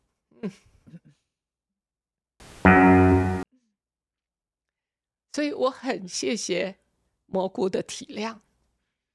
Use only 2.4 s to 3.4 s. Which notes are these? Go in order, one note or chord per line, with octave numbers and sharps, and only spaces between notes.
F#2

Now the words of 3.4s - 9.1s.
所以我很谢谢蘑菇的体谅，